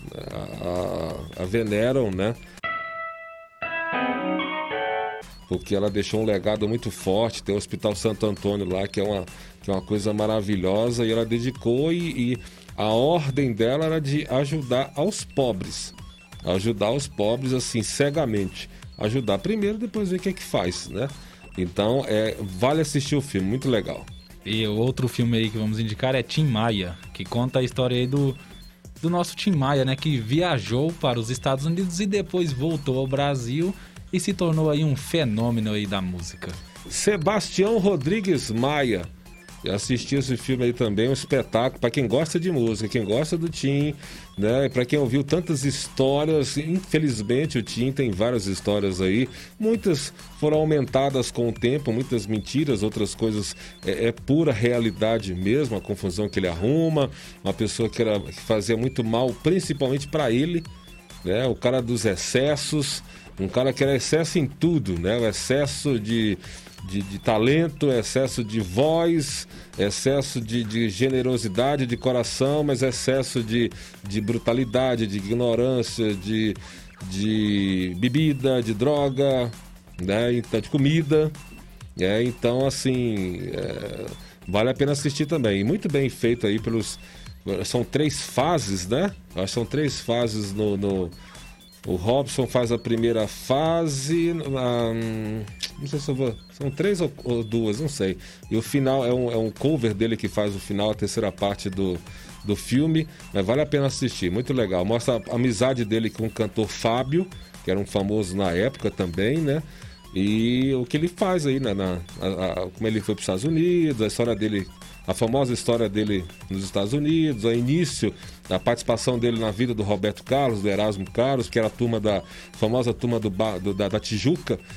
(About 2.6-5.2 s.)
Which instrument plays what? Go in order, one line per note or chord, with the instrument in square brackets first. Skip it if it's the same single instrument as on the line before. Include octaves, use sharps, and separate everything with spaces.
[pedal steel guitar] E5
E4 E5
B3 C4 G#4 D#5 G5
F#3 C#4 D#4
D#4 D#5 C6 C#6
A4 C#5 E5 F#5 G5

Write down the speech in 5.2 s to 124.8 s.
Porque ela deixou um legado muito forte. Tem o Hospital Santo Antônio lá, que é uma, que é uma coisa maravilhosa, e ela dedicou e, e a ordem dela era de ajudar aos pobres. Ajudar os pobres assim, cegamente. Ajudar primeiro, depois ver o que é que faz, né? Então, é, vale assistir o filme, muito legal. E o outro filme aí que vamos indicar é Tim Maia, que conta a história aí do, do nosso Tim Maia, né? Que viajou para os Estados Unidos e depois voltou ao Brasil e se tornou aí um fenômeno aí da música. Sebastião Rodrigues Maia. Eu assisti esse filme aí também, um espetáculo para quem gosta de música, quem gosta do Tim, né? Para quem ouviu tantas histórias, infelizmente o Tim tem várias histórias aí, muitas foram aumentadas com o tempo, muitas mentiras, outras coisas é, é pura realidade mesmo, a confusão que ele arruma, uma pessoa que, era, que fazia muito mal, principalmente para ele, né? O cara dos excessos, um cara que era excesso em tudo, né? O excesso de, de, de talento, excesso de voz, excesso de, de generosidade de coração, mas excesso de, de brutalidade, de ignorância, de, de bebida, de droga, né? Então, de comida. É, então, assim, é, vale a pena assistir também. E muito bem feito aí pelos. São três fases, né? Acho que são três fases no. no- o Robson faz a primeira fase. ah, não sei se eu vou. São três ou, ou duas, não sei. E o final é um, é um cover dele que faz o final, a terceira parte do, do filme. Mas vale a pena assistir, muito legal. Mostra a amizade dele com o cantor Fábio, que era um famoso na época também, né? E o que ele faz aí, né, na, a- a- como ele foi para os Estados Unidos, a história dele, a famosa história dele nos Estados Unidos, o início da participação dele na vida do Roberto Carlos, do Erasmo Carlos, que era a turma da famosa turma do, do- da, da Tijuca,